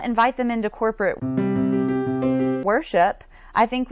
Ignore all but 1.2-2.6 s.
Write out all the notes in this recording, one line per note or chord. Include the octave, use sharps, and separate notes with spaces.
C3
G3
C3
G4
G4
C3
C4
G4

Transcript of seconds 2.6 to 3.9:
worship, I think